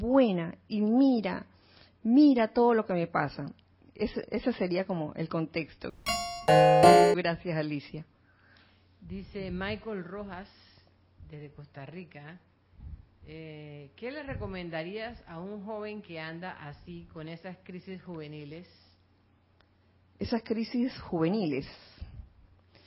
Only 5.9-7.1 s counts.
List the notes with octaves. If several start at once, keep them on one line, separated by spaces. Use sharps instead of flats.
F5 C#6
D#3 C5 F#5 G#5
F3 D4 F4 G#4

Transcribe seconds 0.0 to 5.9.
buena. Y mira, mira todo lo que me pasa. Ese, sería como el contexto.